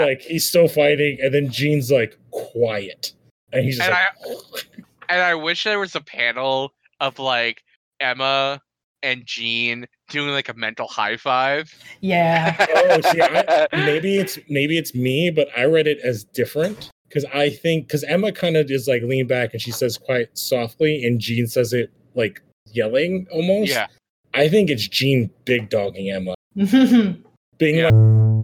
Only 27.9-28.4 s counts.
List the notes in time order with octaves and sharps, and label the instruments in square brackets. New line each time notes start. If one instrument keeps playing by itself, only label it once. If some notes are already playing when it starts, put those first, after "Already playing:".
Already playing: [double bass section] A2